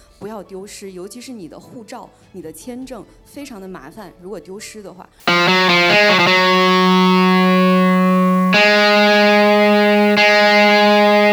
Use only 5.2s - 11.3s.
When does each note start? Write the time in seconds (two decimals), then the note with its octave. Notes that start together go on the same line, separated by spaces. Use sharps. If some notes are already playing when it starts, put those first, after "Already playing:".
5.28 F3
5.48 F#3
5.69 F3
5.89 G#3
6.09 F#3
6.19 F3
6.27 F#3
8.54 G#3
10.17 G#3